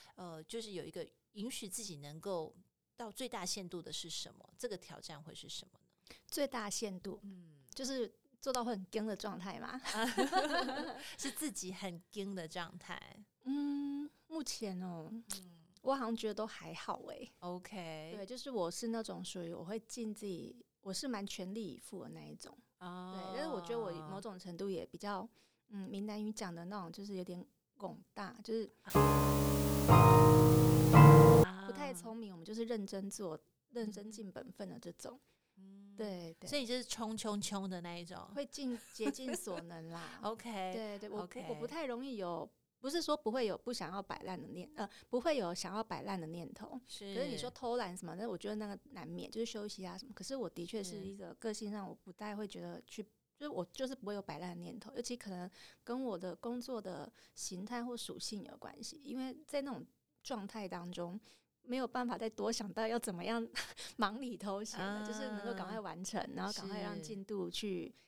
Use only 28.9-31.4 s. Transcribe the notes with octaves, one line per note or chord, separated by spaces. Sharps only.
C#2 D4 G#4 C6
G#1 B2 A#5 C6 D#6
A1 D3 A#3 B5 C6 E7